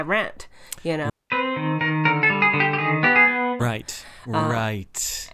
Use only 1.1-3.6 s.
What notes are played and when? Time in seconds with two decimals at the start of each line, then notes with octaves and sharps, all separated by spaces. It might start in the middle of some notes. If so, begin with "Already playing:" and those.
1.32 C4 B4
1.56 D#3
1.81 D#3 A#4
2.05 D3 A#4
2.23 A4
2.30 G3
2.42 G#4
2.54 D3
2.60 G4
2.73 G4
2.78 D#3 G#4
3.03 B3 G4
3.16 G#4
3.28 B3